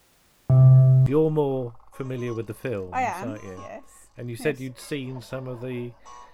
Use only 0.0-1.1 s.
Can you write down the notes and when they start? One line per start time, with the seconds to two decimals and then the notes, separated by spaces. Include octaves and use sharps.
0.50 C3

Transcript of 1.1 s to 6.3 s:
You're more familiar with the films, aren't you? Yes. And you said Yes. you'd seen some of the